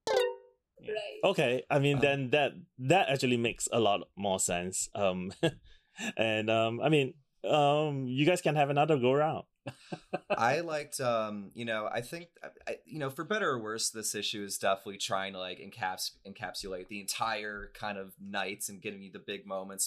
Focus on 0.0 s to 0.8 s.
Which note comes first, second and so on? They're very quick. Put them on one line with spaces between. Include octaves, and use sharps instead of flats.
A4 C5 G4 B4 A#5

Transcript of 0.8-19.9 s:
Yeah. right Okay, I mean Um, then that that actually makes a lot more sense. Um, and um, I mean, um, you guys can have another go round. I liked, um, you know, I think, I, you know, for better or worse, this issue is definitely trying to like encaps- encapsulate the entire kind of nights and giving you the big moments.